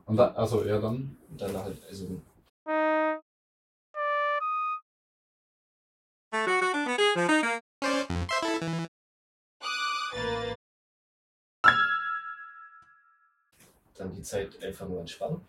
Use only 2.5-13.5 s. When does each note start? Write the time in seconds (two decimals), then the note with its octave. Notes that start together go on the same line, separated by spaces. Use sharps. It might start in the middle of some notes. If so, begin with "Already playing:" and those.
2.68 D#4
3.97 D5
4.41 D#6
6.33 A3
6.47 F#4
6.62 F#4
6.74 D4
6.86 B3
6.98 G#4
7.16 F3
7.29 D#4
7.43 A#3
7.82 C#4 C5 D5
8.10 F2
8.29 C5 E5 C6
8.43 E4 A4
8.62 E3
9.63 D6 D#6 F#6
10.14 A1 A#3 B4 A6
11.64 E6 F6 G#6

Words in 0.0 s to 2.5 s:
Und dann, also ja, dann. Und dann halt, also